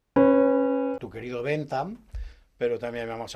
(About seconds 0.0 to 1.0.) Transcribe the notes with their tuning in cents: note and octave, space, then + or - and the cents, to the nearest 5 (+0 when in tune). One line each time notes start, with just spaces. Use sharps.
C#4 -20 B4 +5